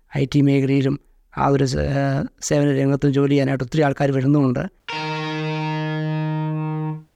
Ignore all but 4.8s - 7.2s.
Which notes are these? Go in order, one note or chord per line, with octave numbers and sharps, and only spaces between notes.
D#3 A#4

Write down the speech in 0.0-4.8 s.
ഐ ടി മേഖലയിലും ആ ഒരു സേവന രംഗത്തും ജോലി ചെയ്യാനായിട്ട് ഒത്തിരി ആൾക്കാർ വരുന്നുമുണ്ട്